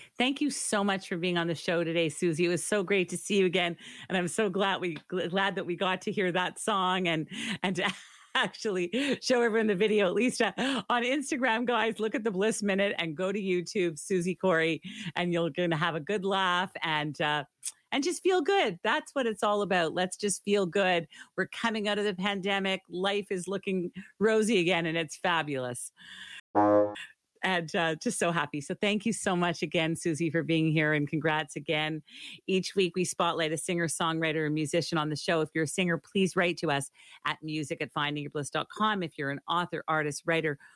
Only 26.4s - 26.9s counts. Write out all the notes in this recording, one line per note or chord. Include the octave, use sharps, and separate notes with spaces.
G#2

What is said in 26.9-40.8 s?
and uh, just so happy. So thank you so much again, Susie, for being here and congrats again. Each week we spotlight a singer, songwriter, or musician on the show. If you're a singer, please write to us at music at findingyourbliss.com. If you're an author, artist, writer,